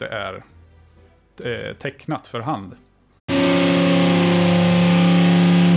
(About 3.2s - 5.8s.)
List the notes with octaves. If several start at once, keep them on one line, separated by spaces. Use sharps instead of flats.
F3 C#4